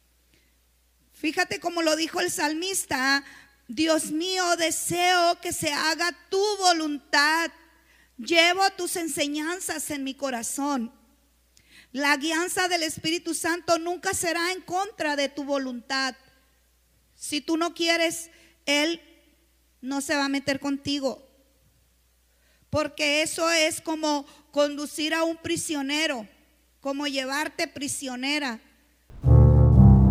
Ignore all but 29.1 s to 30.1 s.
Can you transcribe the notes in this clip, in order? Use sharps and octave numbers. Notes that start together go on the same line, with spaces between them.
D2 A#2
C2 G2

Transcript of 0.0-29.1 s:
Fíjate como lo dijo el salmista, Dios mío, deseo que se haga tu voluntad Llevo tus enseñanzas en mi corazón. La guianza del Espíritu Santo nunca será en contra de tu voluntad. Si tú no quieres, Él no se va a meter contigo. Porque eso es como conducir a un prisionero, como llevarte prisionera.